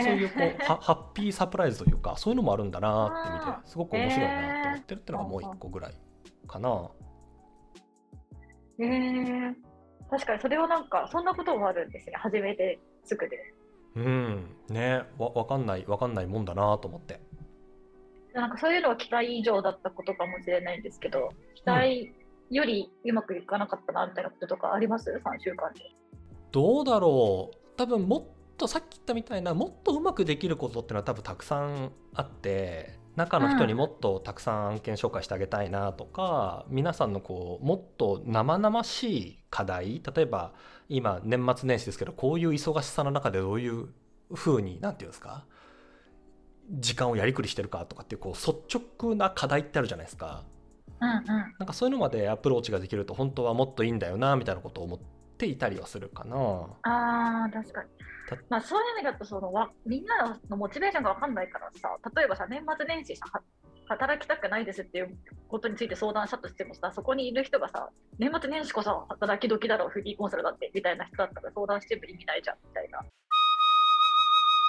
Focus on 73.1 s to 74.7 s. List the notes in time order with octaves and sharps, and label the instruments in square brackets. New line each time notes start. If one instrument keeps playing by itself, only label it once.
[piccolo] D#6
D#6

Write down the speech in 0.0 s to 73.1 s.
そういうこうはハッピーサプライズというかそういうのもあるんだなって見て すごく面白いなと思ってるっていうのがもう一個ぐらいかな。えー、確かにそれはなんかそんなこともあるんですね。初めてすぐで。うん。ね。わ分かんない分かんないもんだなと思って。なんかそういうのは期待以上だったことかもしれないんですけど期待 よりうまくいかなかったなみたいなこととかあります ?3 週間で。どうだろう多分もっとさっき言ったみたいなもっとうまくできることっていうのは多分たくさんあって中の人にもっとたくさん案件紹介してあげたいなとか、皆さんのこうもっと生々しい課題例えば今年末年始ですけどこういう忙しさの中でどういう風に何て言うんですか時間をやりくりしてるかとかっていうこう率直な課題ってあるじゃないですか。うんうん。なんかそういうのまでアプローチができると本当はもっといいんだよなみたいなことを思っていたりはするかな。ああ、確かにた。まあそういう意味だとそのわ、みんなのモチベーションが分かんないからさ、例えばさ、年末年始さ、は働きたくないですっていうことについて相談したとしてもさ、そこにいる人がさ、年末年始こそ働き時だろう、フリーコンサルだってみたいな人だったら相談しても意味ないじゃんみたいな。